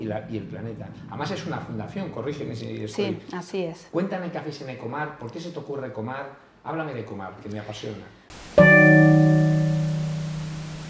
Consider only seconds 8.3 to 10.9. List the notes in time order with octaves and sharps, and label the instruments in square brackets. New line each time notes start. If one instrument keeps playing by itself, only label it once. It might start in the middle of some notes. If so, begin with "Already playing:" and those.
[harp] D#3 [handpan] F#3 D5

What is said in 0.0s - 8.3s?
y, la, y el planeta. Además es una fundación, corrígeme si estoy... Sí, así es. Cuéntame qué hacéis en Ecomar, por qué se te ocurre Ecomar, háblame de Ecomar, que me apasiona.